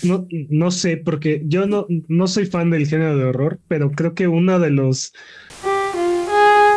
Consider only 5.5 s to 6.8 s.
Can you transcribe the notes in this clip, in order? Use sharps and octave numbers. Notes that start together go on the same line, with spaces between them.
G4
F4
G#4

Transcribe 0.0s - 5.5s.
No, no, no sé, porque yo no, no soy fan del género de horror, pero creo que una de los